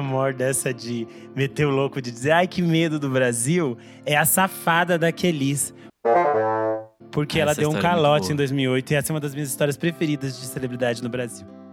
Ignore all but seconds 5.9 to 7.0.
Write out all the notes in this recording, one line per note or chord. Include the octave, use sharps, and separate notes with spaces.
A#2
F3
D3
A2